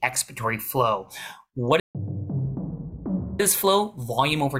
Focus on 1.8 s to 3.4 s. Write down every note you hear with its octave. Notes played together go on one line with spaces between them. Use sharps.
G2
G2
C3
G#1
D#3
F#1
A1
F#3
D#2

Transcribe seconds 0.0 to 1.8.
expiratory flow. What